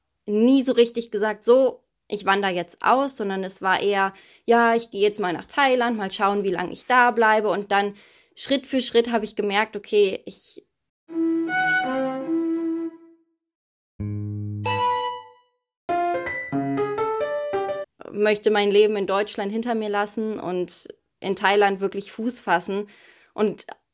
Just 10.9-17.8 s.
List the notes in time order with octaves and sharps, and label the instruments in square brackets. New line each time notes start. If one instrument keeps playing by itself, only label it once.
[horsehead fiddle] E4
F#5
C4
E4
[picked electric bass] G#2
[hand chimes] B4 [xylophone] A5 [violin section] B5
[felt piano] F4
C5
B6
C#3
G#4
A4
D5
G4
D5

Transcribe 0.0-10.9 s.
nie so richtig gesagt, so, ich wandere jetzt aus, sondern es war eher, ja, ich gehe jetzt mal nach Thailand, mal schauen, wie lange ich da bleibe. Und dann Schritt für Schritt habe ich gemerkt, okay, ich